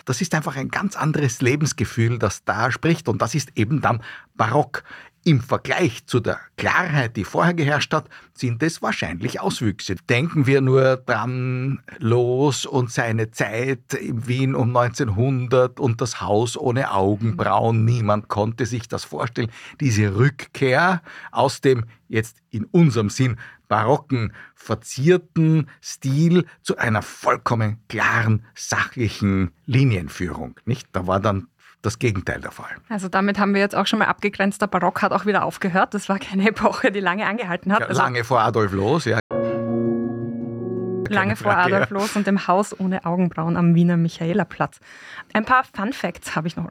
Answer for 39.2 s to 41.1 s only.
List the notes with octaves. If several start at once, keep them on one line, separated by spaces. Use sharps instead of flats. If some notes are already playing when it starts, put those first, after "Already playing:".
A#2 C#5
A#2
A#2
A#2
A#2
A#2
A#2
F#3
F#3